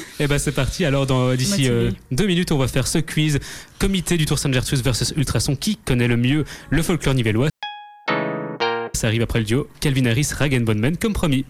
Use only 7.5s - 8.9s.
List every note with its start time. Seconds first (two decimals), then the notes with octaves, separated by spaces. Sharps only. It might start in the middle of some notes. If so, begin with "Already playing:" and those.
7.63 G#5
8.08 C#3 E3 G#3 A3 D#4 A4
8.60 A#2 A#3 A#4 G5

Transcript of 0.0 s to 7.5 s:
Eh ben c'est parti. Alors dans d'ici euh, deux minutes, on va faire ce quiz. Comité du Tour Saint-Gertrudis versus Ultrason. Qui connaît le mieux le folklore nivellois?